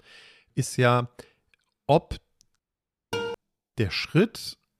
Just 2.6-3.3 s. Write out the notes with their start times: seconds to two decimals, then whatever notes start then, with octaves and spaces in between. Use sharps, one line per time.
3.13 A#4